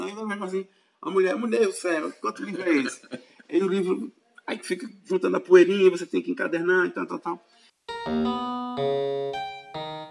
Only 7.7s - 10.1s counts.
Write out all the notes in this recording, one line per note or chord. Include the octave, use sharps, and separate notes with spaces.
A#4
D#2
B3
C#3
G5
D#3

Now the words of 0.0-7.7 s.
Aí vai assim, a mulher, mulher do céu, quanto livro é esse? Aí o livro, aí fica juntando a poeirinha, você tem que encadernar e tal, tal, tal.